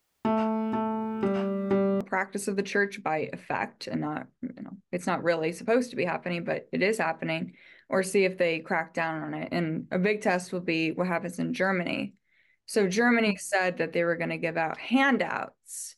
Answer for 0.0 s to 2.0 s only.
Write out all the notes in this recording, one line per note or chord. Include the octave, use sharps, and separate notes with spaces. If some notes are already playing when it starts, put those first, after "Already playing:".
A3
A3
G3
G3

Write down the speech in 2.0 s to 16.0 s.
practice of the church by effect and not, you know, it's not really supposed to be happening, but it is happening or see if they crack down on it. And a big test will be what happens in Germany. So Germany said that they were going to give out handouts